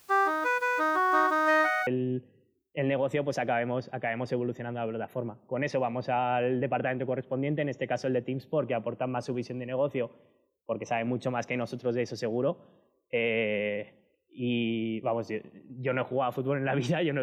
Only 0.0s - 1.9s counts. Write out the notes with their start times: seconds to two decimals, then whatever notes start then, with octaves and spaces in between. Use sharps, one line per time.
0.10 G4
0.26 D#4
0.44 B4
0.62 B4
0.79 D#4
0.95 F#4
1.13 D#4
1.30 D#4
1.47 D#5
1.64 F#5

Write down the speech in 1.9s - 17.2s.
el, el, negocio, pues acabemos, acabemos evolucionando la plataforma. Con eso vamos al departamento correspondiente, en este caso el de Teamsport, que aporta más su visión de negocio, porque sabe mucho más que nosotros de eso seguro. Eh, y vamos, yo, no he jugado a fútbol en la vida, yo no he